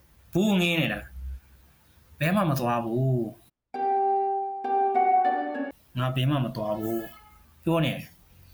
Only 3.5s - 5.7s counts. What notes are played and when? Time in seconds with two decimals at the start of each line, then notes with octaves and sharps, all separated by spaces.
3.74 G4 G5
4.64 G4 G5
4.94 F#4 F#5
5.24 D4 D5
5.54 C#4 C#5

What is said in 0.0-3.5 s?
ဘူးငင်းနေတာဘယ်မှမသွားဘူး